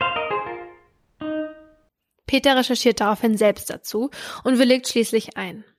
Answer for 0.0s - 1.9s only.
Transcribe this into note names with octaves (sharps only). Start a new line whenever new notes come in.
C5 F5
A#4 D#5
G#4 C5
F4 A#4
D#4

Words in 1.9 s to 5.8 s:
Peter recherchiert daraufhin selbst dazu und willigt schließlich ein.